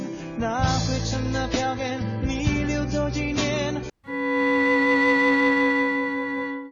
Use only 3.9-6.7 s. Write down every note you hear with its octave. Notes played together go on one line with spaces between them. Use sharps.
C#4 B4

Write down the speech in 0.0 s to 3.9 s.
那灰尘的飘远，你溜走几年，